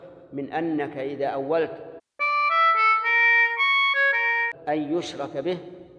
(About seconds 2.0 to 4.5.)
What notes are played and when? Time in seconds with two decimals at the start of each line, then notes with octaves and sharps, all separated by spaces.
2.20 D5
2.50 E5
2.76 A4
3.04 A#4
3.58 C#6
3.95 C#5
4.13 A#4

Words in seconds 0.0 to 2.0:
من أنك إذا أولت